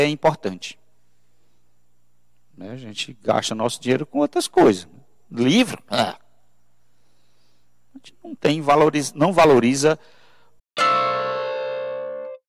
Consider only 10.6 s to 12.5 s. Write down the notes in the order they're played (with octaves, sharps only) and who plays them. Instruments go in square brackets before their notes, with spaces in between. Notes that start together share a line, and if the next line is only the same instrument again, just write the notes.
[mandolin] A3 D4 F5 [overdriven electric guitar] C5 D5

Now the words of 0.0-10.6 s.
é importante. Né? A gente gasta nosso dinheiro com outras coisas. Livro, é. a gente não tem valoriza, não valoriza